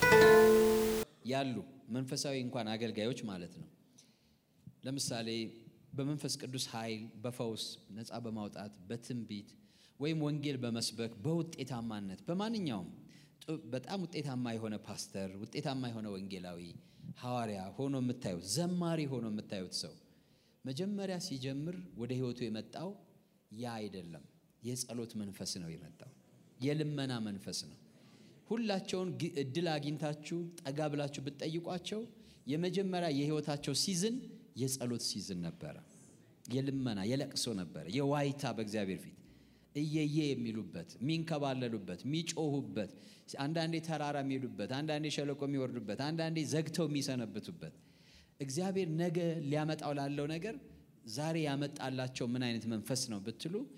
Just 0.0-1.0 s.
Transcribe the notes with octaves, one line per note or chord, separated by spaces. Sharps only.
B4
A3
F4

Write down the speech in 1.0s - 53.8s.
ያሉ መንፈሳዊ እንኳን አገልጋዮች ማለት ነው። ለምሳሌ በመንፈስ ቅዱስ ኃይል፣ በፈውስ ነፃ በማውጣት በትንቢት ወይም ወንጌል በመስበክ በውጤታማነት በማንኛውም በጣም ውጤታማ የሆነ ፓስተር፣ ውጤታማ የሆነ ወንጌላዊ ሐዋርያ ሆኖ የምታዩት ዘማሪ ሆኖ የምታዩት ሰው መጀመሪያ ሲጀምር ወደ ህይወቱ የመጣው ያ አይደለም። የጸሎት መንፈስ ነው የመጣው። የልመና መንፈስ ነው። ሁላቸውን እድል አግኝታችሁ ጠጋ ብላችሁ ብትጠይቋቸው የመጀመሪያ የህይወታቸው season የጸሎት season ነበረ። የልመና የለቅሶ ነበረ፣ የዋይታ በእግዚአብሔር ፊት እየየ የሚሉበት የሚንከባለሉበት፣ የሚጮሁበት፣ አንዳንዴ ተራራ የሚሄዱበት፣ አንዳንዴ ሸለቆ የሚወርዱበት፣ አንዳንዴ ዘግተው የሚሰነብቱበት እግዚአብሔር ነገ ሊያመጣው ላለው ነገር ዛሬ ያመጣላቸው ምን አይነት መንፈስ ነው ብትሉ፣